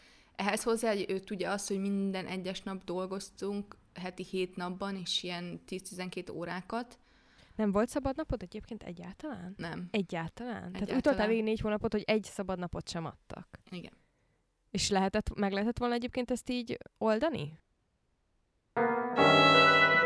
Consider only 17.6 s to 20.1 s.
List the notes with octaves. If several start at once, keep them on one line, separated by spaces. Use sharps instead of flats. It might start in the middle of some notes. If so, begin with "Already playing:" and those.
A#3 B3
G2 D#3 C#4 E5
B4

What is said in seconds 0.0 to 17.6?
Ehhez hozzá hogy ő tudja azt, hogy minden egyes nap dolgoztunk, heti hét napban, és ilyen 10-12 órákat. Nem volt szabad napot egyébként egyáltalán? Nem. Egyáltalán? egyáltalán. Tehát utoltál végig négy hónapot, hogy egy szabad napot sem adtak? Igen. És lehetett, meg lehetett volna egyébként ezt így oldani?